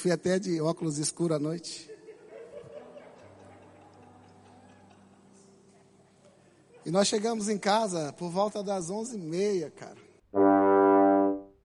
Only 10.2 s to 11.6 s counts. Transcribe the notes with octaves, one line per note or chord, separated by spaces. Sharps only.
G2